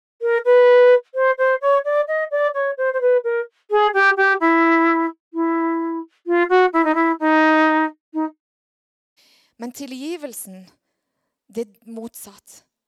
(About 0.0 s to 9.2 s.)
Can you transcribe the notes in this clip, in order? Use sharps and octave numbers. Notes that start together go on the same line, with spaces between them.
A#4
B4
C5
C5
C#5
D5
D#5
D5
C#5
C5
C5
B4
A#4
G#4
G4
G4
E4
E4
F4
F#4
E4
D#4
E4
D#4
D#4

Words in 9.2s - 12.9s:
Men tilgivelsen, det er motsatt.